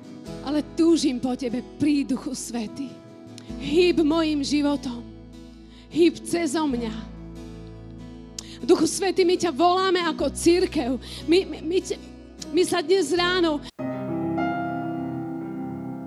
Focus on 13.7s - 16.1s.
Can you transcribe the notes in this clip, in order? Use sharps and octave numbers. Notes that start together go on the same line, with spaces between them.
C3 D#5
G3
E3
E3
C3 F5
E3
C3
E3
C3
C3
C3
G3
C3
E3
C3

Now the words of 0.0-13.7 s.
ale túžim po Tebe, príď Duchu Svety. Hýb mojim životom. Hýb cezo mňa. Duchu Svety, my ťa voláme ako církev. My, my, my, my sa dnes ráno